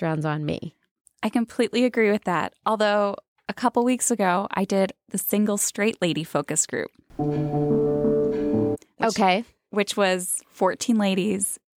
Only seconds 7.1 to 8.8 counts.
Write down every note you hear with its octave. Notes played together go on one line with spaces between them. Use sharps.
D3
D3
D3
A3
D4
A3
G#3
D4
A2